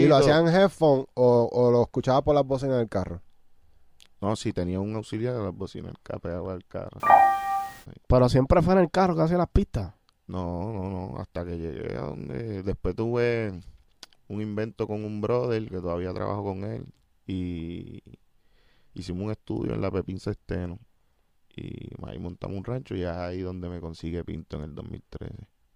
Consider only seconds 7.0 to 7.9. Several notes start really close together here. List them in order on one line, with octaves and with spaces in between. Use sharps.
D6 A#6 G5